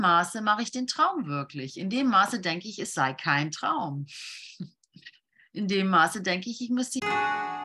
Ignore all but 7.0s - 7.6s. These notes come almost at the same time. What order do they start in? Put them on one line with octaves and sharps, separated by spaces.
G#4 D4 F#4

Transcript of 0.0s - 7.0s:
Maße mache ich den Traum wirklich. In dem Maße denke ich, es sei kein Traum. In dem Maße denke ich, ich müsste